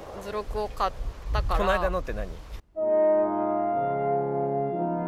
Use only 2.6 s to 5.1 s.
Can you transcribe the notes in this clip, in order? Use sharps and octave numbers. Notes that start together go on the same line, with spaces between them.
A#2 G#3 D#4 D#5
F5
C#3 F3 G#3
F5
F3 B3 D#4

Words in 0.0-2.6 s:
図録を買ったから、この間のって何？